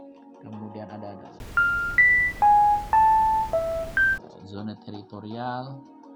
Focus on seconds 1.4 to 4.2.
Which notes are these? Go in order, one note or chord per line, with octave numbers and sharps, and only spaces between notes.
F6
B6
G#5
A5
E5
G6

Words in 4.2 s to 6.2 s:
zona teritorial